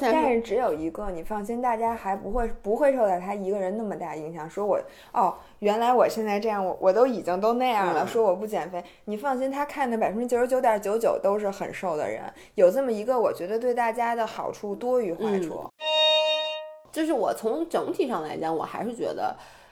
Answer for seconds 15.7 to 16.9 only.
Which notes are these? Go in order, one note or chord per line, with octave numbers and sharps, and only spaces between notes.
D#5 A#5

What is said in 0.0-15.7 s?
现在但是只有一个，你放心，大家还不会不会受到他一个人那么大影响。说我哦。原来我现在这样，我我都已经都那样了。说我不减肥，你放心，他看的百分之九十九点九九都是很瘦的人。有这么一个，我觉得对大家的好处多于坏处。